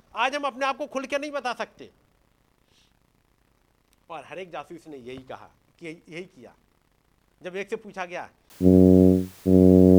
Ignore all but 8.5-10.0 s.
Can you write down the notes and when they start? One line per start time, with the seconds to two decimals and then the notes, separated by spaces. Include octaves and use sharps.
8.62 F#2
9.47 F#2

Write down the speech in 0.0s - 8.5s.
आज हम अपने आप को खुल के नहीं बता सकते। और हर एक जासूस ने यही कहा, कि यही किया। जब एक से पूछा गया,